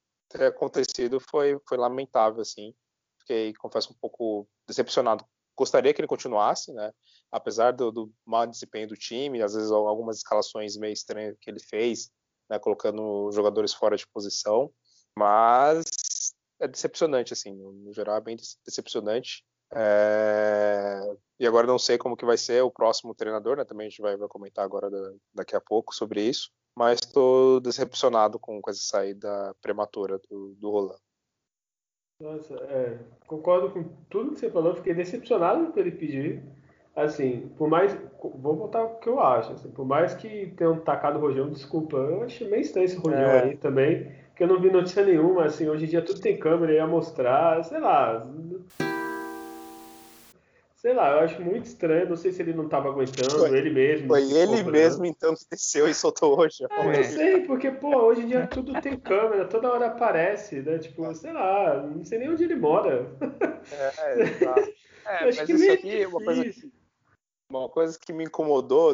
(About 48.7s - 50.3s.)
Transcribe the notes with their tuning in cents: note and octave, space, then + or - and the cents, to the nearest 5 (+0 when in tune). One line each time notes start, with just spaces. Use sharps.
A#3 +0 E4 +0 G4 +0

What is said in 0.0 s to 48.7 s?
ter acontecido foi, foi lamentável, assim. Fiquei, confesso, um pouco decepcionado. Gostaria que ele continuasse, né? Apesar do, do mau desempenho do time, às vezes algumas escalações meio estranhas que ele fez, né? Colocando jogadores fora de posição, mas é decepcionante, assim, no geral é bem decepcionante. É... E agora não sei como que vai ser o próximo treinador, né? Também a gente vai, vai comentar agora da, daqui a pouco sobre isso. Mas estou decepcionado com, com essa saída prematura do, do Roland. Nossa, é, concordo com tudo que você falou, fiquei decepcionado por ele pedir. Assim, por mais. Vou voltar o que eu acho. Assim, por mais que tenham tacado o Rojão, desculpa, eu achei meio estranho esse Rojão é. aí também, que eu não vi notícia nenhuma. Assim, hoje em dia tudo tem câmera, ia mostrar, sei lá.